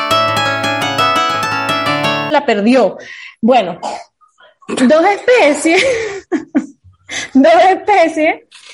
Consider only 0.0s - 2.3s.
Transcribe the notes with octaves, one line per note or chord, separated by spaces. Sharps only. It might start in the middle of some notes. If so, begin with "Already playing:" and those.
Already playing: A3 D4 D5
A2 E5
A2
G#5
C#4
D4 G#5
C#3 F#5
B3 E5
E4 F#5
A2 G#5
A5
C#4
D4 E5
D3 D5
A3 C#5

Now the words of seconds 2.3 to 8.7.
la perdió. Bueno, dos especies, dos especies,